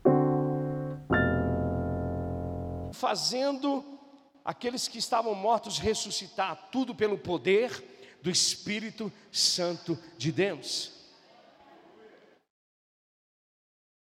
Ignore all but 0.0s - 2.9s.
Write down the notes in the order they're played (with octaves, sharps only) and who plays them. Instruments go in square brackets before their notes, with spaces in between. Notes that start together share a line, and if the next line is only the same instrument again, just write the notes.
[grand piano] D3 C4 F#4
F1 B2 F6 A6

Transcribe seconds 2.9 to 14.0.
fazendo aqueles que estavam mortos ressuscitar, tudo pelo poder do Espírito Santo de Deus.